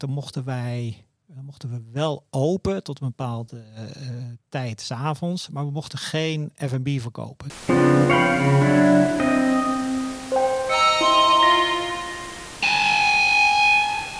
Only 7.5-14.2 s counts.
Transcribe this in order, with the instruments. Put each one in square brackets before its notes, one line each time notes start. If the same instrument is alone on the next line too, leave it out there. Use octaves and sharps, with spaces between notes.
[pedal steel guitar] C#3 F3 B3 C4 D4
C#5 F5 G5 B5
C#3
F#3 D4 E4
C4 D#5
[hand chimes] C5 G5
[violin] D#5 A#5 [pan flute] E6 [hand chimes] C#7
[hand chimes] E4 [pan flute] C6
[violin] F4 [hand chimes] A#6
[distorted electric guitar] G#5 A5